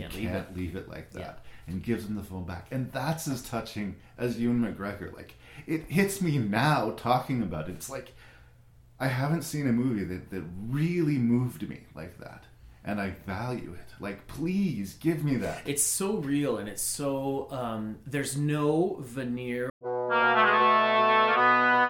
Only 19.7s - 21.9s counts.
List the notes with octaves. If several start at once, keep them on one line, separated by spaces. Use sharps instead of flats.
B2
A#3
B2
A3
G#3
A3
B2
B2
A#3
B2 B3
B2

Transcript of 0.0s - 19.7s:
"You can't can't, leave leave, it." it. like that," Yeah. and gives him the phone back, and that's as touching as Ewan McGregor. Like it hits me now talking about it. It's like I haven't seen a movie that that really moved me like that, and I value it. Like, please give me that. It's so real and it's so um, there's no veneer